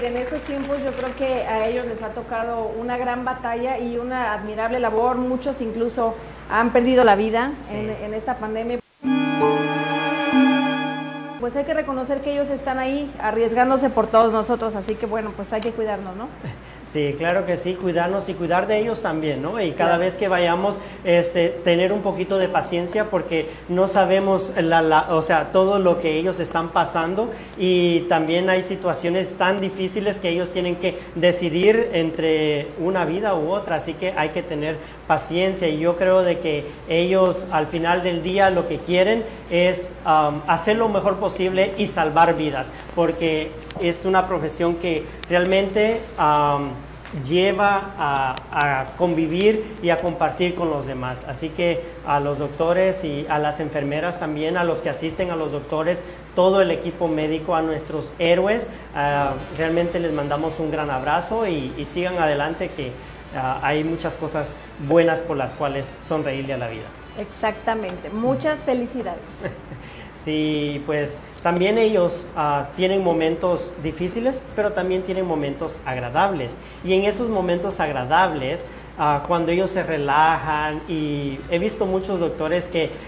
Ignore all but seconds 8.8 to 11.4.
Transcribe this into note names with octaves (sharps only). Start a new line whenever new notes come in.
D#3 C4 D4 G#5
A4 A5 C6
C4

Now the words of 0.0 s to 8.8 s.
En estos tiempos yo creo que a ellos les ha tocado una gran batalla y una admirable labor. Muchos incluso han perdido la vida Sí. en, en esta pandemia.